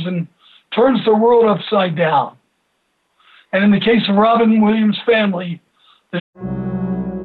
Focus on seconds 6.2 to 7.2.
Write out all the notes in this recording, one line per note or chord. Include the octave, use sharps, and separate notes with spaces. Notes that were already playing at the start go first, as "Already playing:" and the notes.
C2 F#3